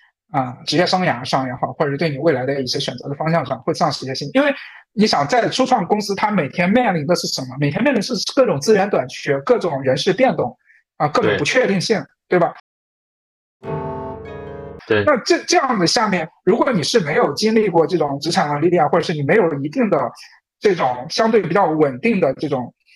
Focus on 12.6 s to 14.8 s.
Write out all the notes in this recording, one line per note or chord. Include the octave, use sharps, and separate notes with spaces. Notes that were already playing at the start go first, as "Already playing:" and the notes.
G1 D#2 C3 D#3 A3
C#3 C#5 D#5
C5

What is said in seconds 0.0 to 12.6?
啊、职业生涯上也好，或者是对你未来的一些选择的方向上会丧失一些信心，因为你想在初创公司，它每天面临的是什么？每天面临是各种资源短缺、各种人事变动啊、各种不确定性，对吧？